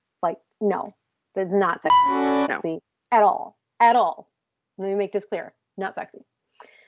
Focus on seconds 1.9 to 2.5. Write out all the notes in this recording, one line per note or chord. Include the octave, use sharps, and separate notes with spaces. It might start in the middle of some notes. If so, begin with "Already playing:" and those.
Already playing: B5
C#4 F#4 A4 D5